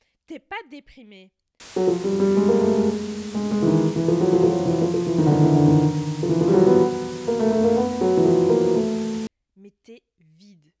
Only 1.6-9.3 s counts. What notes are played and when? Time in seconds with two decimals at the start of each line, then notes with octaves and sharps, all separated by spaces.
1.76 F#3
1.87 F3
2.04 G3
2.20 G3
2.36 G#3
2.48 A#3
2.61 A3
2.73 G#3
3.34 G#3
3.51 G#3
3.62 E3
3.67 D#3
3.96 E3
4.08 F3
4.21 F#3
4.33 F3
4.43 F3
4.49 F#3
4.66 E3
4.82 F3
4.94 F3
5.07 E3
5.18 D#3
5.26 D3
5.31 D#3
5.43 E3
5.56 D3
5.68 D#3
6.23 F3
6.29 E3
6.41 F3
6.48 G3
6.54 F#3
6.66 B3
7.28 A#3
7.40 A3
7.52 A3
7.64 A#3
7.76 B3
8.01 F#3
8.17 E3
8.25 F3
8.49 A#3
8.75 A3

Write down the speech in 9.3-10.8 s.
mais t'es vide.